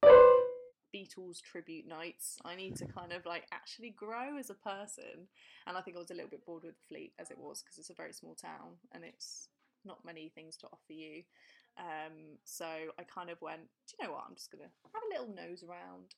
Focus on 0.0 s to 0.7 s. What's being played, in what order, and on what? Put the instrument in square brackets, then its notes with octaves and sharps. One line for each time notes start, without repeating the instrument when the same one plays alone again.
[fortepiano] D5
B4
C5